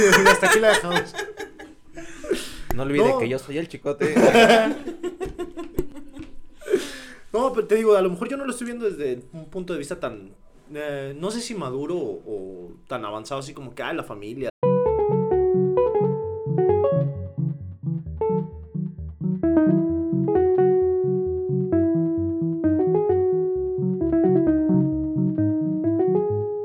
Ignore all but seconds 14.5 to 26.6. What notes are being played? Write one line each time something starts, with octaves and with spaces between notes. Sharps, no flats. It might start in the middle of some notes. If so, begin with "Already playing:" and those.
C#3 F#3 B4
C#2 A4
G#4
C#3 F#3 A4
C#2 F#4
C#3 F#3
C#2 B4
A4
G#4
C#3 F#3 A4
F#2
C#3 E3
F#4
F#2 G#4
C#5
C#3 E3
F#2
C#3 E3
F#2
C#3 E3
D#2
A4
D#3 F#3
D#2
D#3 F#3
D#2
D#3 F#3
D#2 E4
D#4
D#3 F#3 E4
E2
C#3 F#3
G#4
E2 F#4
C#3 F#3 F#4
E2
C#3 F#3
E2
C#3 F#3
F#2 E4
E3
F#2
E3
F#2 D#4
F#4
E3
G#4
F#2 F#4
E3
C#2
C#3 F#3
C#2 E4
E4
C#3 F#3 F#4
E4
C#2 D#4
C#3 F#3
C#2
C#3 F#3
G#2 D#4
D#3 F#3
G#2 E4
F#4
D#3 F#3
G#4
G#2